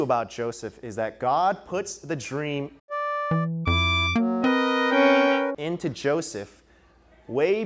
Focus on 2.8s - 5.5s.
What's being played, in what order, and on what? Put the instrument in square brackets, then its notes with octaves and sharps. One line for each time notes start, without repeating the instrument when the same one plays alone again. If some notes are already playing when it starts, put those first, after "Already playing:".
[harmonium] D5
[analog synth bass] E3
[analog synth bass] F2 [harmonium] E4 [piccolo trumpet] D6
[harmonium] F#3 [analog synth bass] A#3
[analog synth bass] C4 [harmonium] A#4 B4 [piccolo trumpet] D#5
[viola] C#4 [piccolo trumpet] G5